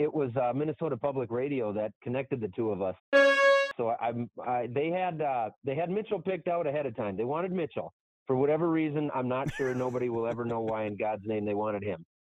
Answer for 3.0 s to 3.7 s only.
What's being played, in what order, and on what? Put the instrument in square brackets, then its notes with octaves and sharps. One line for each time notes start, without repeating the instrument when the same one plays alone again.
[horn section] C#5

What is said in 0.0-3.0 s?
It was uh, Minnesota Public Radio that connected the two of us.